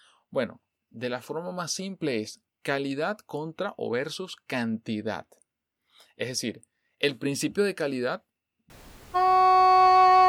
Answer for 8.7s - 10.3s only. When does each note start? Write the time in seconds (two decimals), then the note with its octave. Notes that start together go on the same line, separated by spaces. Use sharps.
9.15 F#4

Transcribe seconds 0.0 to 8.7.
Bueno, de la forma más simple es calidad contra o versus cantidad. Es decir, el principio de calidad,